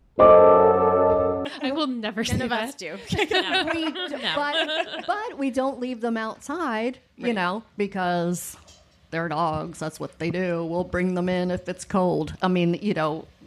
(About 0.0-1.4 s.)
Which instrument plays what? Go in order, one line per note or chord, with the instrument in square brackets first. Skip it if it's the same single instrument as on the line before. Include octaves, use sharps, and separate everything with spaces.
[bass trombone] F#2 [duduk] A4 [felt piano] C5 D#5 D6